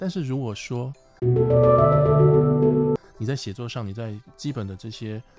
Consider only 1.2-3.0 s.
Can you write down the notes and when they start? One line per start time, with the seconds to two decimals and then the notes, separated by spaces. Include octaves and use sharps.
1.22 B2 F#4
1.36 A4
1.50 B2 D5
1.63 D5
1.78 D3 E5
1.92 D5
2.06 D3 A4
2.20 F#4
2.34 B3 A4
2.62 B3 A4